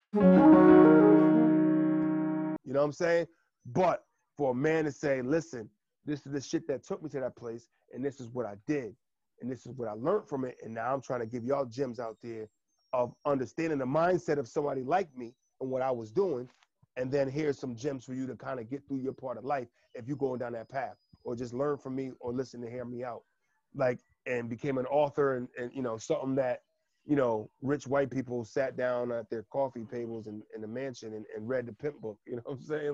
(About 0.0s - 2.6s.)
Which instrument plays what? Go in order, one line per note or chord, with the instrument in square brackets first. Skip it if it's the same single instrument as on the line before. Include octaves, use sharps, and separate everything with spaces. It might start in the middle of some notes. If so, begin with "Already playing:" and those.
[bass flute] G#3
[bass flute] F#3 [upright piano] C#4
[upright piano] D#3 [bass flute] C#4
[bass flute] D#4
[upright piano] F#3 [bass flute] F#4
[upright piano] D#3
[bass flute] A#4
G#4
D#4
F#4
A#3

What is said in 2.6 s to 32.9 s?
You know what I'm saying? But for a man to say, listen, this is the shit that took me to that place, and this is what I did, and this is what I learned from it, and now I'm trying to give y'all gems out there of understanding the mindset of somebody like me and what I was doing, and then here's some gems for you to kind of get through your part of life if you're going down that path, or just learn from me or listen to hear me out, like and became an author and, and you know something that you know rich white people sat down at their coffee tables in, in the mansion and, and read the pimp book. You know what I'm saying?